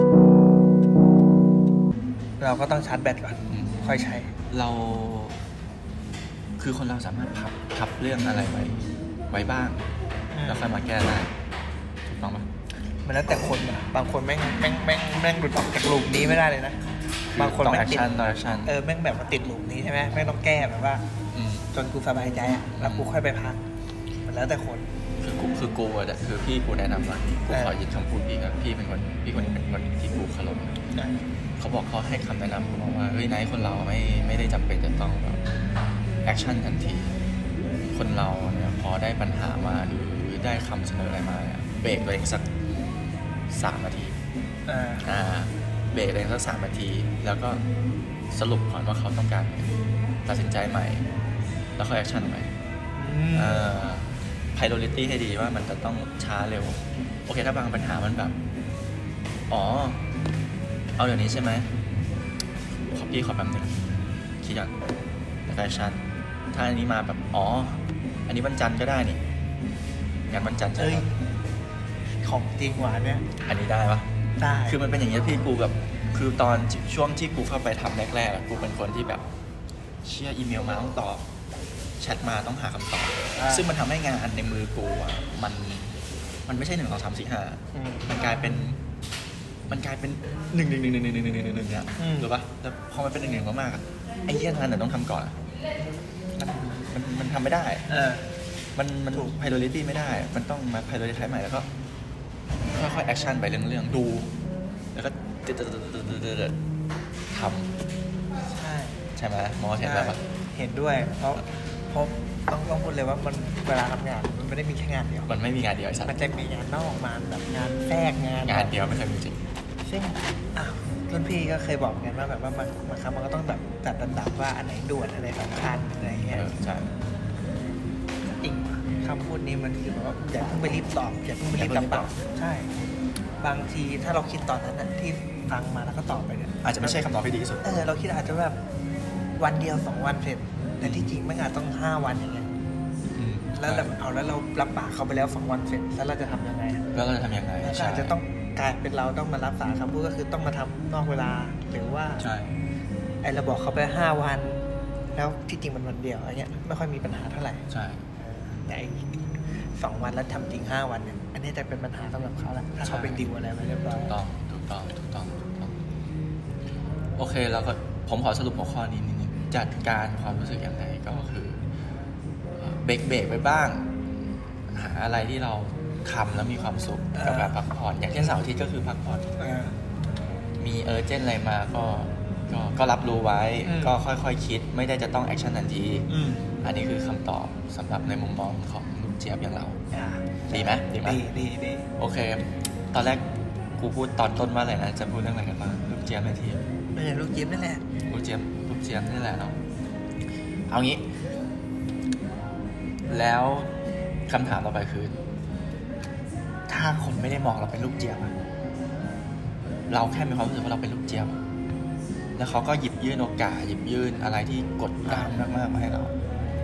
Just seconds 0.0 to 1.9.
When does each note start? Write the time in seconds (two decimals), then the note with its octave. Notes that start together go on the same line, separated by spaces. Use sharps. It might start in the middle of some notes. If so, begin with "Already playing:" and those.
Already playing: D#3 F#3 B3 B4
0.12 D#3 F#3 B3
0.95 D#3 F#3 B3